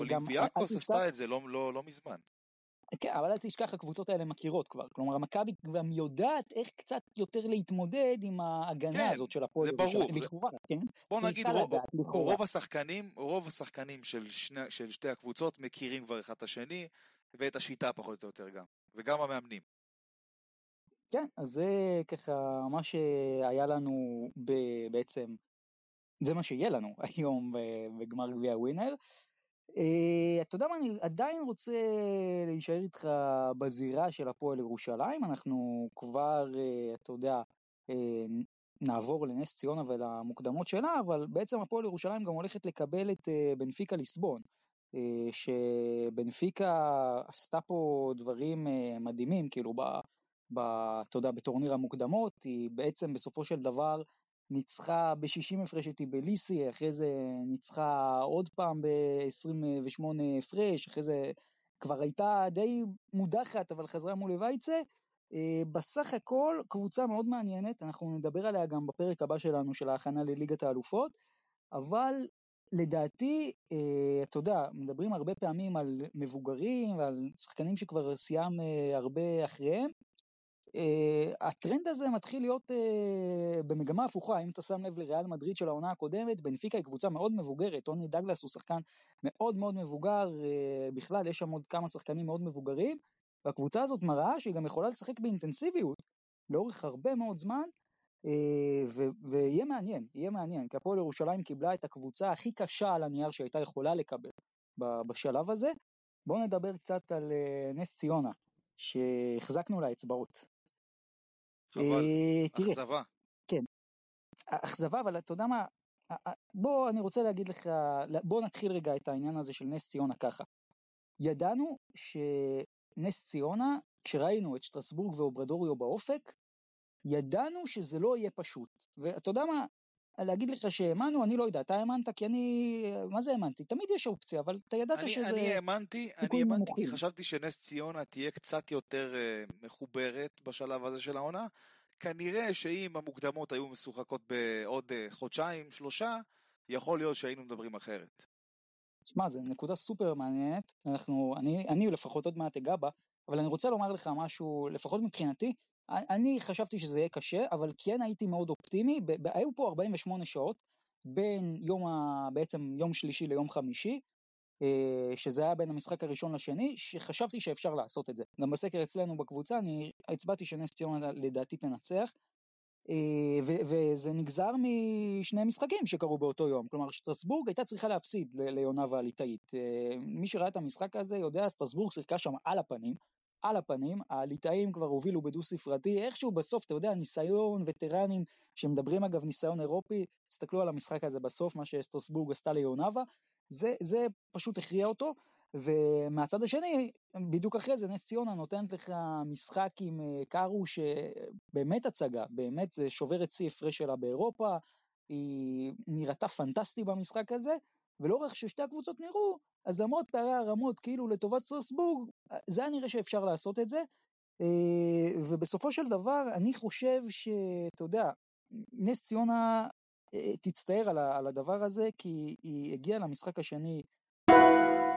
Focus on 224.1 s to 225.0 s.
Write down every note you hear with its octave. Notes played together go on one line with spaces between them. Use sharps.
E4 F#4 B4 F5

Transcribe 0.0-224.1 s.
אולימפיאקוס עשתה את זה לא, לא, לא מזמן. כן, אבל אל תשכח, הקבוצות האלה מכירות כבר. כלומר, מכבי גם יודעת איך קצת יותר להתמודד עם ההגנה כן, הזאת של הפועל זה ברור. זה- לכאורה, כן? בוא נגיד, רוב, לדעת. רוב השחקנים, רוב השחקנים של, שני, של שתי הקבוצות מכירים כבר אחד את השני, ואת השיטה פחות או יותר גם. וגם המאמנים. כן, אז זה ככה מה שהיה לנו ב- בעצם, זה מה שיהיה לנו היום ב- בגמר גביע ווינר. אה, אתה יודע מה, אני עדיין רוצה להישאר איתך בזירה של הפועל ירושלים, אנחנו כבר, אה, אתה יודע, אה, נעבור לנס ציונה ולמוקדמות שלה, אבל בעצם הפועל ירושלים גם הולכת לקבל את בנפיקה ליסבון, שבנפיקה עשתה פה דברים מדהימים, כאילו, אתה יודע, בטורניר המוקדמות, היא בעצם בסופו של דבר ניצחה ב-60 הפרש את טיבליסי, אחרי זה ניצחה עוד פעם ב-28 הפרש, אחרי זה כבר הייתה די מודחת, אבל חזרה מול וייצה. אה, בסך הכל קבוצה מאוד מעניינת, אנחנו נדבר עליה גם בפרק הבא שלנו של ההכנה לליגת האלופות, אבל לדעתי, אה, אתה יודע, מדברים הרבה פעמים על מבוגרים ועל שחקנים שכבר סיים אה, הרבה אחריהם. Uh, הטרנד הזה מתחיל להיות uh, במגמה הפוכה, אם אתה שם לב לריאל מדריד של העונה הקודמת, בנפיקה היא קבוצה מאוד מבוגרת, טוני דגלס הוא שחקן מאוד מאוד מבוגר, uh, בכלל יש שם עוד כמה שחקנים מאוד מבוגרים, והקבוצה הזאת מראה שהיא גם יכולה לשחק באינטנסיביות לאורך הרבה מאוד זמן, ו- ויהיה מעניין, יהיה מעניין, כי הפועל ירושלים קיבלה את הקבוצה הכי קשה על הנייר שהייתה יכולה לקבל בשלב הזה. בואו נדבר קצת על נס ציונה, שהחזקנו לה אצבעות. חבל, אה, אכזבה. אכזבה, אבל אתה יודע מה, אה, אה, בוא, אני רוצה להגיד לך, בוא נתחיל רגע את העניין הזה של נס ציונה ככה. ידענו שנס ציונה, כשראינו את שטרסבורג ואוברדוריו באופק, ידענו שזה לא יהיה פשוט. ואתה יודע מה, להגיד לך שהאמנו, אני לא יודע, אתה האמנת? כי אני, מה זה האמנתי? תמיד יש אופציה, אבל אתה ידעת אני, שזה... אני האמנתי, אני האמנתי כי. חשבתי שנס ציונה תהיה קצת יותר אה, מחוברת בשלב הזה של העונה. כנראה שאם המוקדמות היו משוחקות בעוד אה, חודשיים, שלושה, יכול להיות שהיינו מדברים אחרת. שמע, זו נקודה סופר מעניינת, אנחנו, אני, אני לפחות עוד מעט אגע בה, אבל אני רוצה לומר לך משהו, לפחות מבחינתי, אני חשבתי שזה יהיה קשה, אבל כן הייתי מאוד אופטימי, ב- היו פה 48 שעות בין יום ה... בעצם יום שלישי ליום חמישי, אה, שזה היה בין המשחק הראשון לשני, שחשבתי שאפשר לעשות את זה. גם בסקר אצלנו בקבוצה, אני הצבעתי שנס ציונה לדעתי תנצח, אה, ו- וזה נגזר משני משחקים שקרו באותו יום. כלומר, שטרסבורג הייתה צריכה להפסיד ליונה והליטאית. אה, מי שראה את המשחק הזה יודע, סטרסבורג שיחקה שם על הפנים. על הפנים, הליטאים כבר הובילו בדו ספרתי, איכשהו בסוף, אתה יודע, ניסיון, וטרנים, שמדברים אגב ניסיון אירופי, תסתכלו על המשחק הזה בסוף, מה שסטרסבורג עשתה ליונבה, זה, זה פשוט הכריע אותו, ומהצד השני, בדיוק אחרי זה, נס ציונה נותנת לך משחק עם אה, קארו שבאמת הצגה, באמת זה שובר את שיא הפרש שלה באירופה, היא נראתה פנטסטי במשחק הזה, ולא רק ששתי הקבוצות נראו, אז למרות פערי הרמות כאילו לטובת סטרסבורג, זה היה נראה שאפשר לעשות את זה, אה, ובסופו של דבר אני חושב שאתה יודע, נס ציונה אה, תצטער על, הדבר הזה, כי היא הגיעה למשחק השני